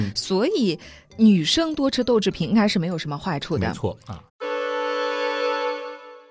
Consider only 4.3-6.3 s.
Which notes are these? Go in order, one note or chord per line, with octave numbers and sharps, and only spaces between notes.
D4 A4 B4 C#5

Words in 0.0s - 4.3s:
所以女生多吃豆制品应该是没有什么坏处的。没错啊。